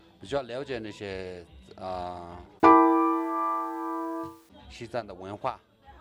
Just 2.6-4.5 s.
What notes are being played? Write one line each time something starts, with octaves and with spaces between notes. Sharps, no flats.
E4 A#4 G5 A5 B5 D6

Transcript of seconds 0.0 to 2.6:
比较了解那些啊